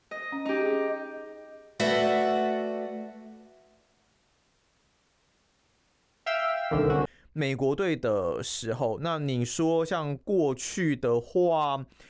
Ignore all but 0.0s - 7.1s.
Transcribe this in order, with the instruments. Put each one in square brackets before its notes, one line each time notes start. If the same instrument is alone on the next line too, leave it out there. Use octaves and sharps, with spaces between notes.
[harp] D#5
[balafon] C#4
[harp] D#4 G4 [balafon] D#5
[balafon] G#4
[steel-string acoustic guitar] A3 F#4 B4 D5 E5 F#5
[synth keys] E5 F5 G5 E6
C2 D3 D#3
C#4 F#4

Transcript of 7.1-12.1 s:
美国队的时候。那你说，像过去的话，